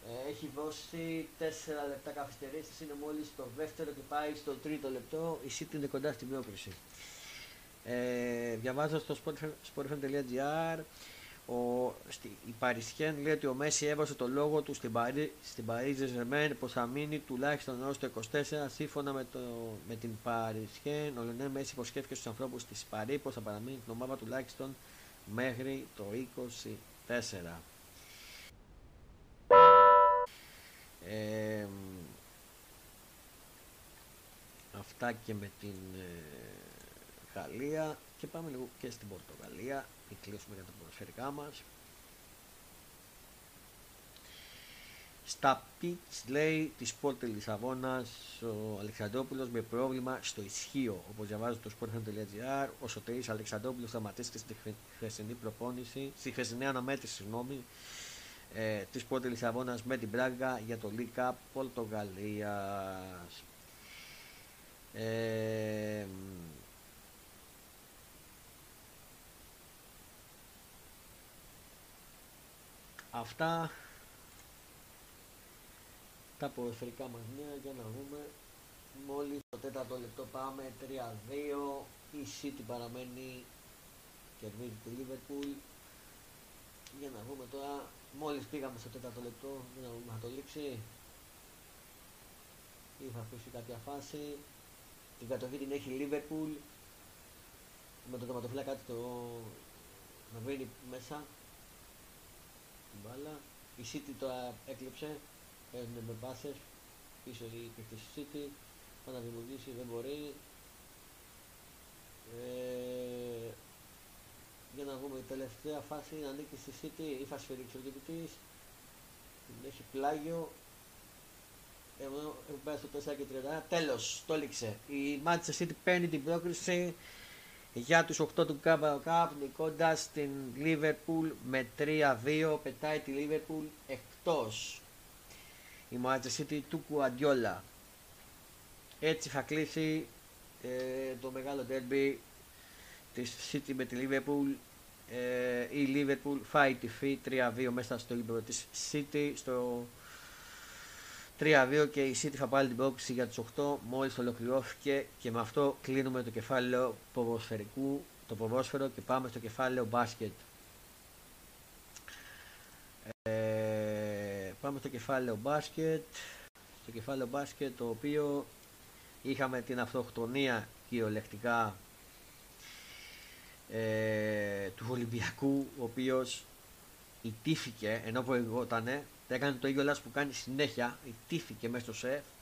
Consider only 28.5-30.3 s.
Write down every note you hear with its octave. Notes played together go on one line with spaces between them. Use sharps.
B4 D5 B5 E6